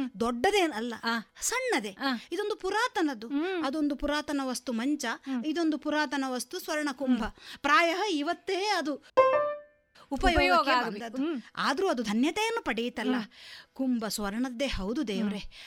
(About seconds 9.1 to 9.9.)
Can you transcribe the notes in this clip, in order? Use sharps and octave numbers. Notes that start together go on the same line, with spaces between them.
C5
D5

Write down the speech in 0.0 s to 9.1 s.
ದೊಡ್ಡದೇನಲ್ಲ ಸಣ್ಣದೇ. ಇದೊಂದು ಪುರಾತನದ್ದು. ಅದೊಂದು ಪುರಾತನ ವಸ್ತು ಮಂಚ. ಇದೊಂದು ಪುರಾತನ ವಸ್ತು ಸ್ವರ್ಣ ಕುಂಭ ಪ್ರಾಯ ಇವತ್ತೇ ಅದು